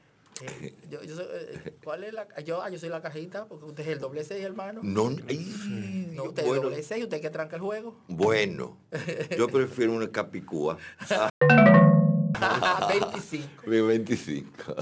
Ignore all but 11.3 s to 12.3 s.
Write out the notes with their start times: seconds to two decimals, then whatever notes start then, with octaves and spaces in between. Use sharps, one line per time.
11.41 D3
11.50 A#3
11.58 G#3
11.66 F3
11.74 D#3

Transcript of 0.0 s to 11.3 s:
Eh, yo, yo soy, eh, ¿Cuál es la yo, ah, yo soy la cajita, porque usted es el doble seis, hermano. No, ay, No, usted es bueno, el doble seis, usted que tranca el juego. bueno, yo prefiero una capicúa.